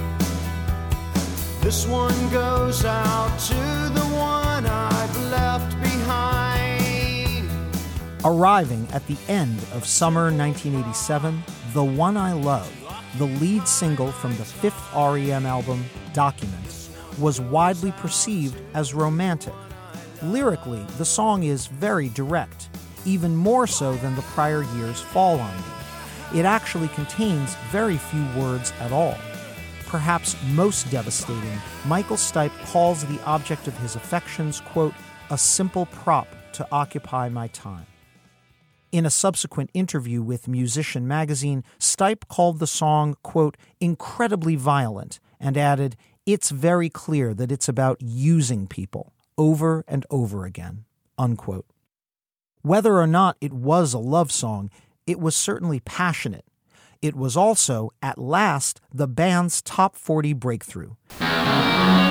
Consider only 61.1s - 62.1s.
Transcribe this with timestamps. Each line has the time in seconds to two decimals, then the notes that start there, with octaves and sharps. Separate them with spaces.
61.21 E2
61.45 C#3 G#3
61.59 F3 A#4
61.75 F#2
61.96 C#4